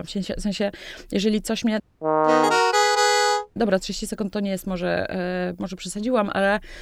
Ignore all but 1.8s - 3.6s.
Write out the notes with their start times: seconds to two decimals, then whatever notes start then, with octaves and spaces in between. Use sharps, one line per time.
2.04 D#3
2.27 B3 D#4
2.43 G#4
2.50 F#4 A#4
2.73 G#4 B4
2.96 G#4 B4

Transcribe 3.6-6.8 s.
Dobra, 30 sekund to nie jest, może, e, może przesadziłam, ale